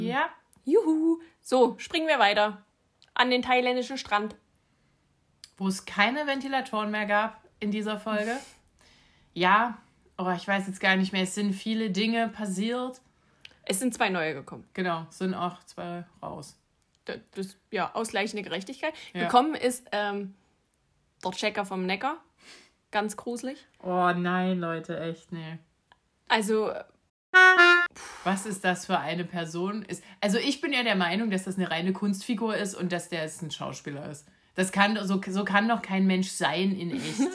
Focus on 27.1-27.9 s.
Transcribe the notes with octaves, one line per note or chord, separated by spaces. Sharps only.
F#4
F4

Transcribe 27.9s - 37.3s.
Was ist das für eine Person? Ist, also ich bin ja der Meinung, dass das eine reine Kunstfigur ist und dass der jetzt ein Schauspieler ist. Das kann so, so kann doch kein Mensch sein in echt.